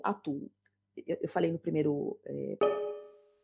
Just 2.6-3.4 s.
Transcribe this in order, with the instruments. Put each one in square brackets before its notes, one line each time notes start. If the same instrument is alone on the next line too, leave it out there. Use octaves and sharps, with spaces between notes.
[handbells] G#4 D5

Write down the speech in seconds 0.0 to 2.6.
atuo. Eu, eu, falei no primeiro é,